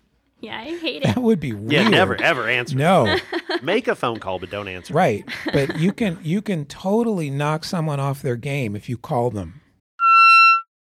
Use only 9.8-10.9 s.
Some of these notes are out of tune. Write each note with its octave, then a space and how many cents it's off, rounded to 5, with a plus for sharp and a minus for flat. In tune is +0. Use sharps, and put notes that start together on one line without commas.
E6 +40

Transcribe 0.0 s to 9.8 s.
Yeah, I hate it. That would be weird. Yeah, never ever answer. No, Make a phone call, but don't answer. right. But you can you can totally knock someone off their game if you call them.